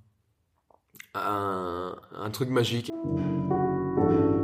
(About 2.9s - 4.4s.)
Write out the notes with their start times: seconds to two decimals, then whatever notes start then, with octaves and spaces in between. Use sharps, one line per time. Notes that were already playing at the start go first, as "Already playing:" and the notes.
Already playing: E4
3.04 F#1 F#2 D3
3.50 F#4
3.97 A1 G2 E3 F#4 A4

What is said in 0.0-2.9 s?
un, un truc magique.